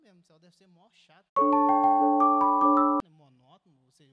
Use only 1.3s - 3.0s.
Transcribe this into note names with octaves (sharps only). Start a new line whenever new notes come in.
D4 A4 C#5 C#6
A5
G5
G5
D4 A4 C#5
D6
B5
D4 A4 C#5 D6
E6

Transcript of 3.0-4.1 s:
né, monótono, ou seja,